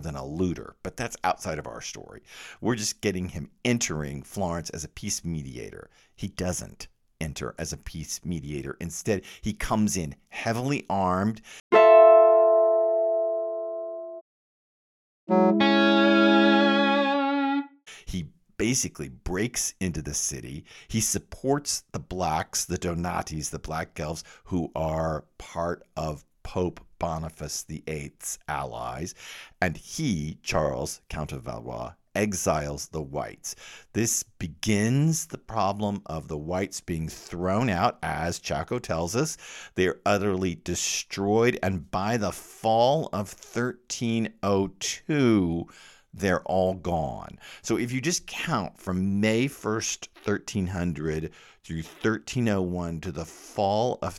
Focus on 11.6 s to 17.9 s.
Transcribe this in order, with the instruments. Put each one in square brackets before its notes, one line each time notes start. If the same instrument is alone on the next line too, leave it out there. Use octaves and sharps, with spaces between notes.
[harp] F4 A4 E5
[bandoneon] F#3 [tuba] G#3 [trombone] E4
[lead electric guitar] C#4 [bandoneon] G#5